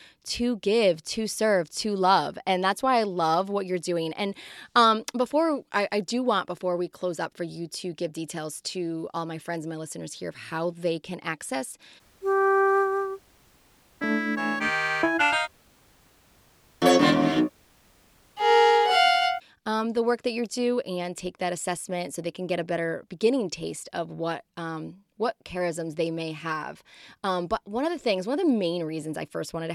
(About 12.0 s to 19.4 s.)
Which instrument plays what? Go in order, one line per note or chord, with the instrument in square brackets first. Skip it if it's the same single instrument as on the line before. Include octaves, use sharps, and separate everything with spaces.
[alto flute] G4
[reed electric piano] A3 D4 [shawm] E4
[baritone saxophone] E3 [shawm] C#5
[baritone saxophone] D#3 [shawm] G4
[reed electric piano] E4 [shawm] G#5
[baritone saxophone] D4 [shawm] F5 [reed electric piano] F#6
[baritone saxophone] D#4 [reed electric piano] G6
[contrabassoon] F2 [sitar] F3 C#5
[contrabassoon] E1 [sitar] D3 D#3 F4
[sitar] D#2
[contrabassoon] B1
[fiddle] G#4 A#4
F5 F#5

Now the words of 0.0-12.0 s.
to give, to serve, to love. And that's why I love what you're doing. And um, before I, I, do want, before we close up, for you to give details to all my friends and my listeners here of how they can access